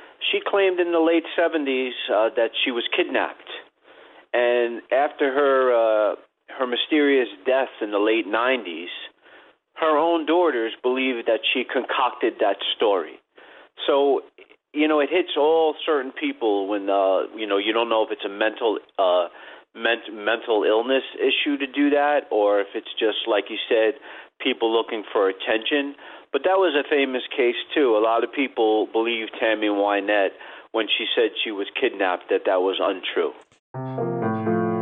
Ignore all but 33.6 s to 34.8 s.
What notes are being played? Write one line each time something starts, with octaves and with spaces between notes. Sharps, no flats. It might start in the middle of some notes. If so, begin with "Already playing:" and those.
C3
F3 A#3
A2
F3 A3